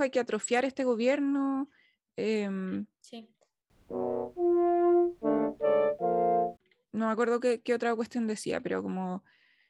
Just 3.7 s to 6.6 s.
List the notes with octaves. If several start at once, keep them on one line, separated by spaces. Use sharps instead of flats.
F#2 B2
F4
D#2 A3 D4
D2 G#2 A4 C#5 D5
F3 A#3 A4 A#4 C5 F5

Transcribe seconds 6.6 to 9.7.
no me acuerdo qué, qué otra cuestión decía, pero como...